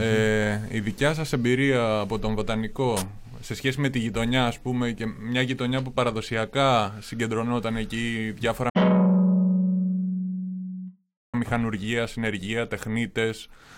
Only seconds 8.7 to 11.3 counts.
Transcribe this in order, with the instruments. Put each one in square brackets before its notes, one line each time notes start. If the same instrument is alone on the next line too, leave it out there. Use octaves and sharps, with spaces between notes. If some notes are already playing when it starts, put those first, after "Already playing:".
[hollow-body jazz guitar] F#3 G#3 B4 C#5 D#5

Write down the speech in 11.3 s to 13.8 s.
μηχανουργία, συνεργεία, τεχνίτες,